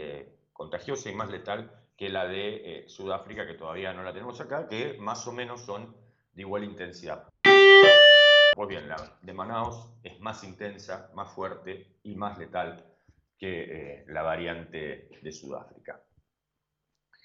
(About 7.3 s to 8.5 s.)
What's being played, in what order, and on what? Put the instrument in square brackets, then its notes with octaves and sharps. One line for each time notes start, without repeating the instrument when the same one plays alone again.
[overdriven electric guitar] G4
D5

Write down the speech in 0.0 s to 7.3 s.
contagiosa y más letal que la de Sudáfrica, que todavía no la tenemos acá, que más o menos son de igual intensidad.